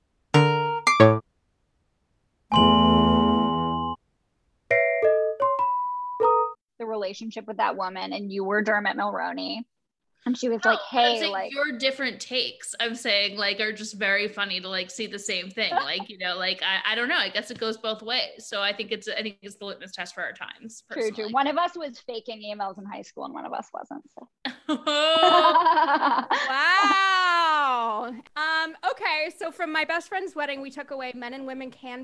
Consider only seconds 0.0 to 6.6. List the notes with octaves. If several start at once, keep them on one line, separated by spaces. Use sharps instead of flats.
D3 A#4
D6 C7
A2 C#5
E2 A3 G#5 C6 F#7
B4 C#5 E5 A#6 C7 D7
A4 D#5
C#5 C6
B5
A4 B4 A#5 D#6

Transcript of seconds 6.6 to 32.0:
the relationship with that woman and you were Dermot Mulroney, and she was like, No, I'm "Hey, like, your different takes, I'm saying like are just very funny to like see the same thing. Like you know, like I, I don't know. I guess it goes both ways. So I think it's I think it's the litmus test for our times. true, true." One of us was faking emails in high school, and one of us wasn't. So. Wow. Um, okay, so from my best friend's wedding, we took away men and women can